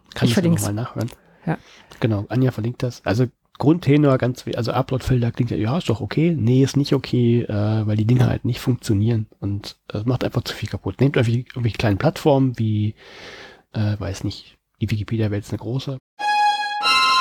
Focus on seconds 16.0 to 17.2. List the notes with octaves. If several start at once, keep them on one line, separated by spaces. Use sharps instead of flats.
G#5
C6 E6 F6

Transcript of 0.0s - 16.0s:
Kann ich ich nochmal nachhören. Ja. Genau, Anja verlinkt das. Also Grundtenor, ganz, also Upload-Filter klingt ja, ja, ist doch okay. Nee, ist nicht okay, äh, weil die Dinge halt nicht funktionieren und es macht einfach zu viel kaputt. Nehmt irgendwie, irgendwie kleine Plattformen wie, äh, weiß nicht, die Wikipedia wäre jetzt eine große.